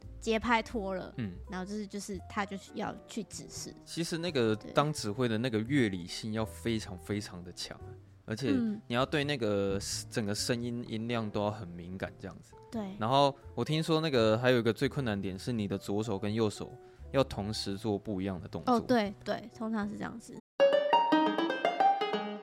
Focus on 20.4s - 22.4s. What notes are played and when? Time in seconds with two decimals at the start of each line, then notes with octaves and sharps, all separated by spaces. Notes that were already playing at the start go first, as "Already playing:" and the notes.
20.60 C#5
20.73 D5
20.93 A#5
21.12 D#4
21.26 G#3
21.38 E4
21.50 C5
21.65 F5
21.80 G5
22.01 G#4
22.13 G#3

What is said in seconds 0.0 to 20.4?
节拍拖了，嗯，然后就是就是他就是要去指示。其实那个当指挥的那个乐理性要非常非常的强，而且你要对那个整个声音音量都要很敏感这样子。对。然后我听说那个还有一个最困难点是你的左手跟右手要同时做不一样的动作。哦，对对，通常是这样子。